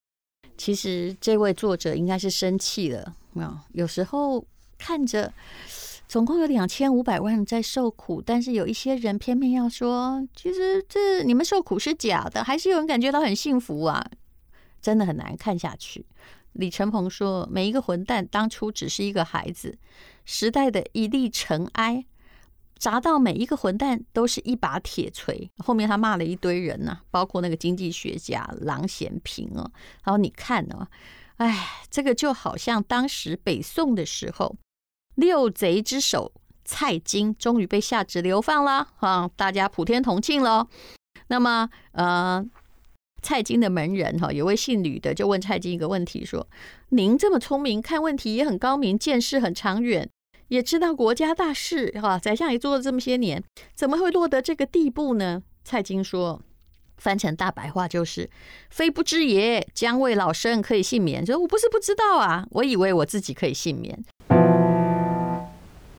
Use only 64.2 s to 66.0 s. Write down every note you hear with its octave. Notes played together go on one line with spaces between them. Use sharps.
B2 E3 F3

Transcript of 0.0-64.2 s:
其实这位作者应该是生气了啊，有时候看着。总共有两千五百万在受苦，但是有一些人偏偏要说，其实这你们受苦是假的，还是有人感觉到很幸福啊，真的很难看下去。李承鹏说：“每一个混蛋当初只是一个孩子，时代的一粒尘埃砸到每一个混蛋都是一把铁锤。”后面他骂了一堆人呐、包括那个经济学家郎咸平哦。然后你看哦，哎，这个就好像当时北宋的时候。六贼之首蔡京终于被下旨流放了啊！大家普天同庆喽。那么，呃，蔡京的门人哈，有位姓吕的就问蔡京一个问题，说：“您这么聪明，看问题也很高明，见识很长远，也知道国家大事哈，宰相也做了这么些年，怎么会落得这个地步呢？”蔡京说：“翻成大白话就是，非不知也，将为老身可以幸免。说我不是不知道啊，我以为我自己可以幸免。”